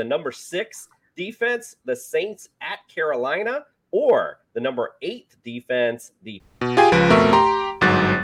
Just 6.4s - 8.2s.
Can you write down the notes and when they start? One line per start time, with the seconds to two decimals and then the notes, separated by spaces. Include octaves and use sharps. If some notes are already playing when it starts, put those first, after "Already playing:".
6.61 B2
6.77 F4 G4 G#4 G5 G#5
6.92 C#2 F3 B4 D7
7.10 F2 B2 A3 A#4 E5 C#6
7.33 G4 A#5 C6
7.81 G1 G#2 F#3 F#6 A6